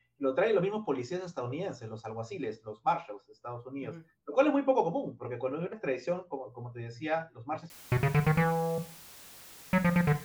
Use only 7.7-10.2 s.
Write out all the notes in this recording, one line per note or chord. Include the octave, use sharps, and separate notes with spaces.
B2
C#3
D3
D#3
E3
F#3
F3
F3
D3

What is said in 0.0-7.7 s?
Lo traen los mismos policías estadounidenses, los alguaciles, los marshals de Estados Unidos, lo cual es muy poco común, porque cuando hay una extradición, como, como te decía, los marshals